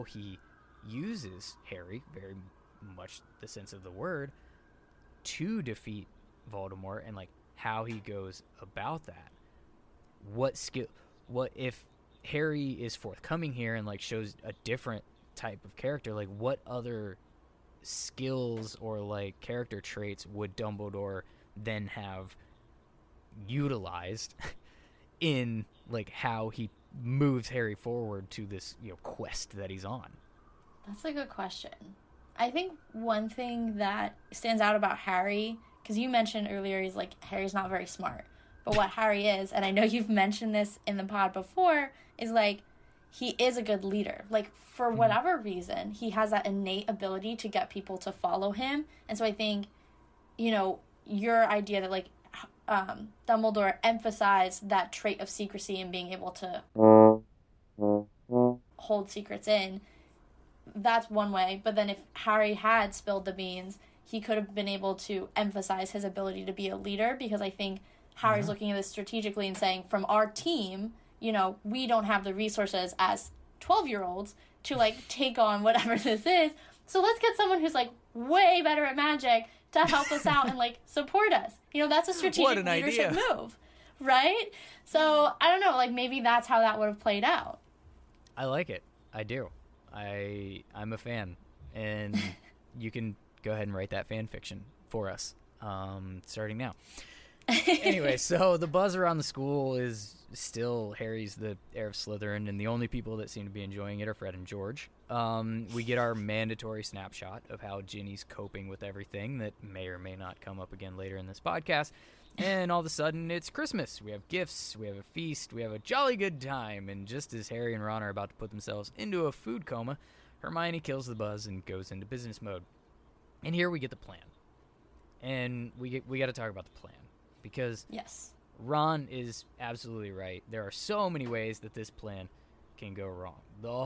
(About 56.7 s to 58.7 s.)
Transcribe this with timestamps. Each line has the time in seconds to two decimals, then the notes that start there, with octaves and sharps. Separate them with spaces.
56.78 A2
57.80 G#2
58.31 B2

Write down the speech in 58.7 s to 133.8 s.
hold secrets in that's one way. But then if Harry had spilled the beans, he could have been able to emphasize his ability to be a leader because I think Harry's looking at this strategically and saying, from our team, you know, we don't have the resources as 12 year olds to like take on whatever this is. So let's get someone who's like way better at magic to help us out and like support us. You know, that's a strategic leadership idea. move. Right? So I don't know, like maybe that's how that would have played out. I like it. I do. I I'm a fan, and you can go ahead and write that fan fiction for us, um, starting now. anyway, so the buzz around the school is still Harry's the heir of Slytherin, and the only people that seem to be enjoying it are Fred and George. Um, we get our mandatory snapshot of how Ginny's coping with everything that may or may not come up again later in this podcast. And all of a sudden, it's Christmas. We have gifts, we have a feast, we have a jolly good time. And just as Harry and Ron are about to put themselves into a food coma, Hermione kills the buzz and goes into business mode. And here we get the plan. And we get, we got to talk about the plan because Yes. Ron is absolutely right. There are so many ways that this plan can go wrong. The